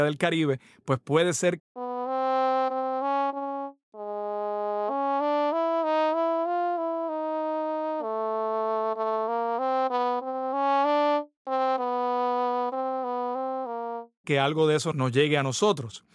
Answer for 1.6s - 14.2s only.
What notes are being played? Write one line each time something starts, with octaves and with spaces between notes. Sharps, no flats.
B3
C4
C4
C#4
C#4
G#3
C#4
D4
E4
D#4
E4
F4
E4
D#4
A3
A3
A#3
C4
B3
C4
C#4
D4
C4
B3
C4
B3
C4
A#3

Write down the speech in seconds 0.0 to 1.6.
del Caribe, pues puede ser